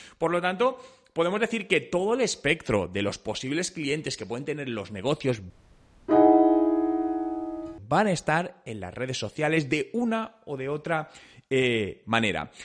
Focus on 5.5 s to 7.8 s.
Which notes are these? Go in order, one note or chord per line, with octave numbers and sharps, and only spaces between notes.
D#4 E4 G#4 D#5 F#5 G#5